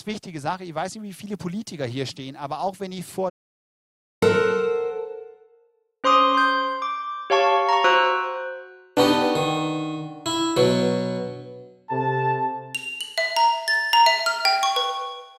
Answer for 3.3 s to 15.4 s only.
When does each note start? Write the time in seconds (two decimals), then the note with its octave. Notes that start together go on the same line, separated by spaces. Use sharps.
4.22 A4 A#4 C5 F#5 A5
6.04 C#4 C5 C6 D6 D#6
6.35 C6 G6
6.82 D6
7.30 G4 C#5 F5 A5 C#6
7.69 A#5 C#6
7.84 F#4 C5 E6 F#6
8.97 B3 D4 D#4 G4 F#5 C#6
9.36 D#3
10.26 E4
10.57 B2 F#3
11.90 C3 A4 A5
12.75 F7
13.01 F#7
13.18 E5
13.36 A#5
13.68 A6
13.93 A#5
14.06 E5
14.26 F6
14.45 G5
14.63 C#6
14.76 B4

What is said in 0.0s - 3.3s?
wichtige Sache, ich weiß nicht, wie viele Politiker hier stehen, aber auch wenn ich vor